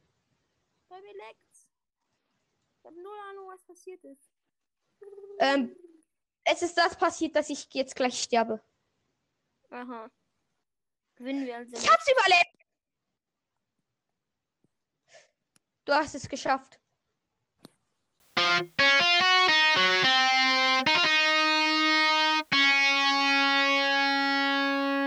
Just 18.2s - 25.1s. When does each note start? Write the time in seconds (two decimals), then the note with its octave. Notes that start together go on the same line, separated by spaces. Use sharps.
18.38 F3
18.79 C#4
19.00 F4
19.21 F#4
19.48 D#4
19.76 F#3
20.03 C4
20.87 D#4
20.95 F4
21.04 D#4
22.53 C#4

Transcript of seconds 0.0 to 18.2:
Bei mir leckt's. Ich habe null Ahnung, was passiert ist. Ähm, es ist das passiert, dass ich jetzt gleich sterbe. Aha. Gewinnen wir also. Ich hab's überlebt. Du hast es geschafft.